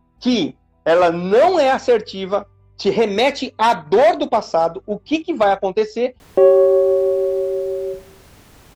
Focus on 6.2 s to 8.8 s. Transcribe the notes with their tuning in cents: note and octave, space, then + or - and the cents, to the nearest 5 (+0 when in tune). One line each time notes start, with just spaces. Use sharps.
G4 -30 C#5 +0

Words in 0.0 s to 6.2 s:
que ela não é assertiva, te remete à dor do passado, o que, que vai acontecer?